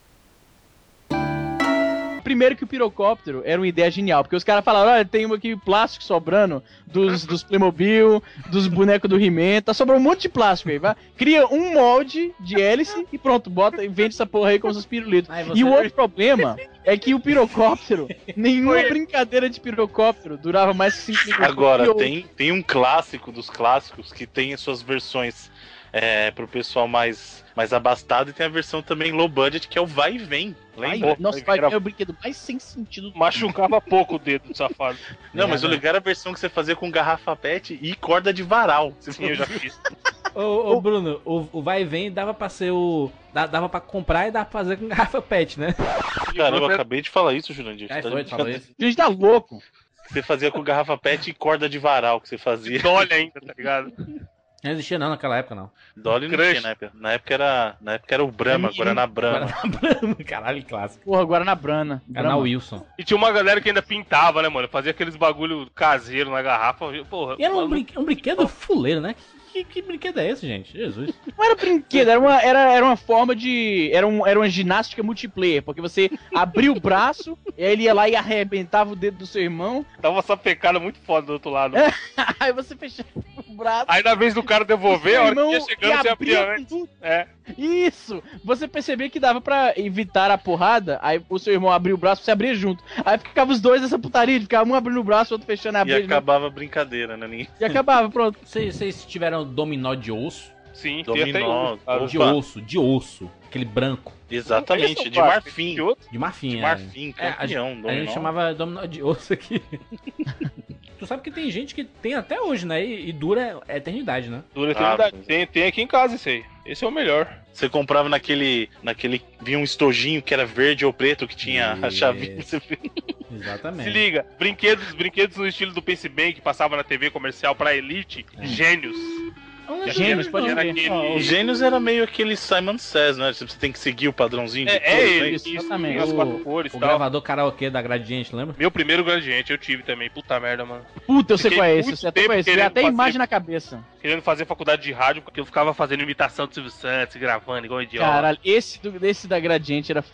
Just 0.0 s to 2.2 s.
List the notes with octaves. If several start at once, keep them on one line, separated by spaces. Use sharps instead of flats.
D2 D4 E4 G5
C#4 A#4 E5 B6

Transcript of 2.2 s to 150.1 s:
Primeiro que o pirocóptero era uma ideia genial. Porque os caras falaram: olha, tem aqui plástico sobrando dos, dos Playmobil, dos bonecos do He-Man. Tá sobrando um monte de plástico aí, vai. Cria um molde de hélice e pronto, bota e vende essa porra aí com os pirulitos. Você- E o outro problema é que o pirocóptero, nenhuma brincadeira de pirocóptero durava mais que 5 minutos. Agora, tem, tem um clássico dos clássicos que tem as suas versões é, pro pessoal mais, mais abastado e tem a versão também low budget que é o vai e vem. Ai, Lembra? nossa, vai, é o brinquedo mais sem sentido. Machucava pouco o dedo do safado. Não, mas o legal era a versão que você fazia com garrafa pet e corda de varal. Você Sim, eu já fiz. Ô, ô, Bruno, o, o vai e vem dava pra ser o. da- Dava pra comprar e dava pra fazer com garrafa pet, né? Caramba, eu acabei de falar isso, Jurandir. Tá foi, de tu falou isso. A gente tá louco. Você fazia com garrafa pet e corda de varal que você fazia. Dolly ainda, tá ligado? Não existia não naquela época, não. Dolly não Crush. tinha na época. Na época era, na época era o Brahma, É Guaraná Brahma. Guaraná Caralho, clássico. Porra, Guaraná Brana. Brahma. Wilson. E tinha uma galera que ainda pintava, né, mano? Fazia aqueles bagulho caseiro na garrafa. Porra, E era um, mano, um brinquedo fuleiro, né? Que, que brinquedo é esse, gente? Jesus. Não era brinquedo, era uma, era, era uma forma de. Era, um, era uma ginástica multiplayer, porque você abria o braço, e aí ele ia lá e arrebentava o dedo do seu irmão, Tava uma sapecada muito foda do outro lado. É. aí você fechava o braço. Aí na vez do cara devolver, a hora que ia chegando, você abria antes. tudo. É. Isso! Você percebia que dava pra evitar a porrada, aí o seu irmão abria o braço, você abria junto. Aí ficava os dois nessa putaria, ficava um abrindo o braço, o outro fechando a E abrir acabava a brincadeira, né? Ninguém- e acabava, pronto. Vocês tiveram dominó de osso? Sim, tem Dominó. cara. De Opa. osso, de osso. Aquele branco. Exatamente, de é marfim. De outro? De marfim, De é. marfim, É, a, campeão. gente, a dominó. gente chamava dominó de osso aqui. tu sabe que tem gente que tem até hoje, né? E, e dura a eternidade, né? Dura Ah, eternidade. mas- tem, tem aqui em casa esse aí. Esse é o melhor. Você comprava naquele. naquele. Vinha um estojinho que era verde ou preto que tinha a Isso. chavinha. Exatamente. Se liga, brinquedos, brinquedos no estilo do Pense Bem que passava na TV comercial pra Elite, gênios. Que Gênios, aquele- pode era ver. aquele- Ah, Os gênios era meio aquele Simon Says, né? Você tem que seguir o padrãozinho de É, é cores, ele, né? isso, exatamente. tem as O- quatro cores O tal. gravador karaokê da Gradiente, lembra? Meu primeiro gradiente eu tive também. Puta merda, mano. Puta, eu sei Fiquei qual é esse, você até querendo até fazer- imagem na cabeça. Querendo fazer faculdade de rádio, porque eu ficava fazendo imitação do Silvio Santos, gravando igual um idiota. Caralho, esse, do, esse da Gradiente era.